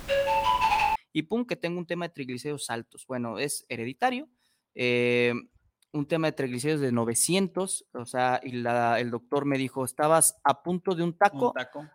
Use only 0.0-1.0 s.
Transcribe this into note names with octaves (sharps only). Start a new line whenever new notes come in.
C#5
A5
B5
A5
G#5
A5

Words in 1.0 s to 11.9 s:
y pum, que tengo un tema de triglicéridos altos. Bueno, es hereditario. eh, un tema de triglicéridos de 900, o sea, y la, el doctor me dijo, estabas a punto de un taco, Un taco.